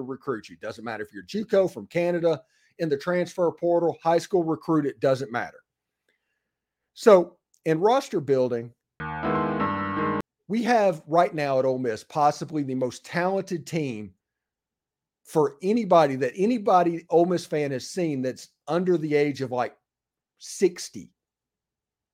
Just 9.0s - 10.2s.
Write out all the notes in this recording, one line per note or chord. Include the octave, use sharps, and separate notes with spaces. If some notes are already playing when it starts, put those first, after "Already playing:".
Already playing: D#2
D#3 G#3 B3 E4
C6
G2 E6
D#3 G#3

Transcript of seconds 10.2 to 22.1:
we have right now at Ole Miss possibly the most talented team for anybody that anybody Ole Miss fan has seen that's under the age of like 60.